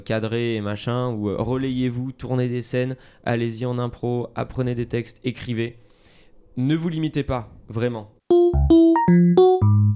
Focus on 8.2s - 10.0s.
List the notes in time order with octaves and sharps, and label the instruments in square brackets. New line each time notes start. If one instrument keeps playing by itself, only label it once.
[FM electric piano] F4
C#2
E4
A#5
F3
F#4
G#2